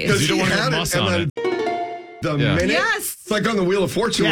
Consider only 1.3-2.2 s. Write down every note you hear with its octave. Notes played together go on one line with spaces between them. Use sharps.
A#4
F#4
F4
A4
F5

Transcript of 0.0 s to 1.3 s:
because You don't he want to had muss it, and then it.